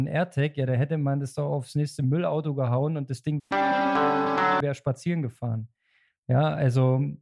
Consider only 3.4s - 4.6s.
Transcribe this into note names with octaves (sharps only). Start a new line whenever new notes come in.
G3 D4
C#4
C4
C#4
D3
C#4
F#3 D4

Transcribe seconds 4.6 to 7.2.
wäre spazieren gefahren. Ja, also.